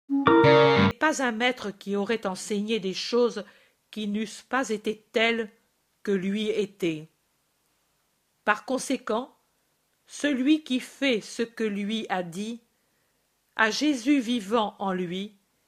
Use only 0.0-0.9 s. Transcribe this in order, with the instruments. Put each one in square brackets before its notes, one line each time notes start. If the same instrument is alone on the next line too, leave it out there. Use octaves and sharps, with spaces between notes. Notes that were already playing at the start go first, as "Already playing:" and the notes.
[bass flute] C#4
[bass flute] E4 [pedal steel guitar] A#4 D6
[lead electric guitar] C#3 [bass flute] D5
[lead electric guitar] G2 [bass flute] A3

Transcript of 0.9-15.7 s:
pas un maître qui aurait enseigné des choses qui n'eussent pas été telles que lui était. Par conséquent, celui qui fait ce que lui a dit a Jésus vivant en lui